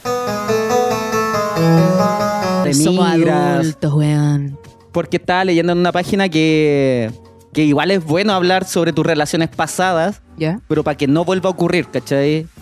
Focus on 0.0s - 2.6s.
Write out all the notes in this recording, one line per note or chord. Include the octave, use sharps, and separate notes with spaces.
B3
G#3
A3
B3
A3
A3
G#3
E3
F#3
G#3
G#3
F#3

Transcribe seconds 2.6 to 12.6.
de somos miras. adultos, weón. Porque estaba leyendo en una página que, que igual es bueno hablar sobre tus relaciones pasadas, ¿Ya? pero para que no vuelva a ocurrir, ¿cachai?